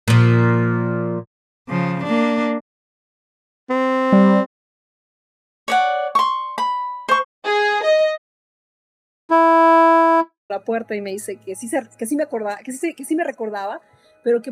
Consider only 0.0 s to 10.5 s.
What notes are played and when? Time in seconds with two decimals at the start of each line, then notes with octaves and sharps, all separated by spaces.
0.08 A#2 F3
1.69 C#3 F3
2.03 A#3 D4
3.70 C4
4.12 G3
5.68 C#5 D5 F#5
6.15 C6 C#6
6.58 B5
7.09 C5 C#6
7.45 G#4
7.84 D#5
9.31 E4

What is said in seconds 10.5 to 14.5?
la puerta y me dice que sí, que sí, me, acordaba, que sí, que sí me recordaba, pero que